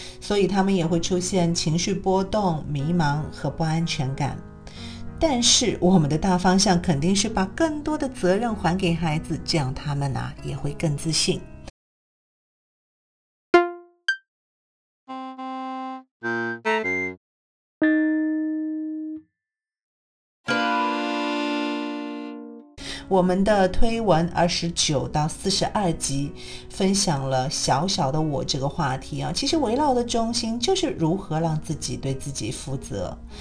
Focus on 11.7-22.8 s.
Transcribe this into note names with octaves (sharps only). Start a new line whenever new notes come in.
F4
G6
C4
C4
A#2 G6
A3 A#5
F#2 C7
D#4 A6
A#3 D4 F4 B4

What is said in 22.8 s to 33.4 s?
我们的推文二十九到四十二集分享了小小的我这个话题啊，其实围绕的中心就是如何让自己对自己负责。